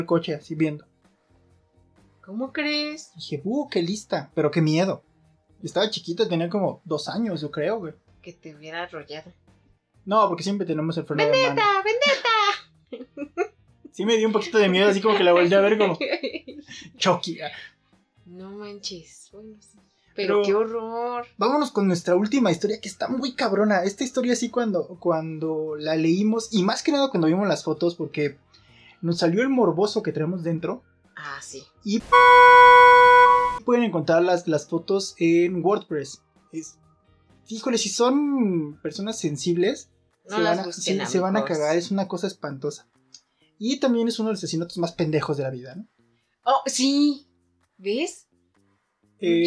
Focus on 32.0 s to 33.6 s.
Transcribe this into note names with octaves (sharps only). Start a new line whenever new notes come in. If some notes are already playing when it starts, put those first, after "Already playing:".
B4 C#6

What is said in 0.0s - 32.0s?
el coche así viendo. ¿Cómo crees? Dije, ¡uh, qué lista! Pero qué miedo. Estaba chiquito, tenía como dos años, yo creo, güey. Que te hubiera arrollado. No, porque siempre tenemos el freno de mano. ¡Vendetta! ¡Vendetta! Sí me dio un poquito de miedo, así como que la volteé a ver como Chucky. no manches. Bueno, sí. Pero, Pero- qué horror. Vámonos con nuestra última historia que está muy cabrona. Esta historia sí cuando, cuando la leímos y más que nada cuando vimos las fotos porque nos salió el morboso que tenemos dentro Ah, sí. y